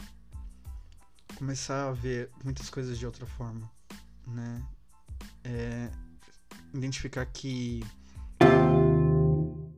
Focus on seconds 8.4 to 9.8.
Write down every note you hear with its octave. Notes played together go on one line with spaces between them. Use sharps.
D#2 C3 F4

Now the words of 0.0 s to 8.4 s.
Começar a ver muitas coisas de outra forma, né? É... Identificar que